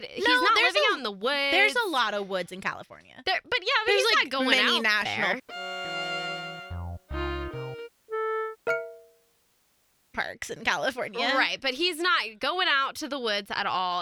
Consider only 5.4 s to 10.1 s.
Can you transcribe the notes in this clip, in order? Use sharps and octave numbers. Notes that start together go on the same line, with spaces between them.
F#3 F5
E3
F2
C#2 D#4 F4
C3 A#4
A4
A#4 E5 F6 C#7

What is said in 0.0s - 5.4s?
He's No, not there's living a- out in the woods. there's a lot of woods in California. There, but yeah, but There's he's like not going many out national there.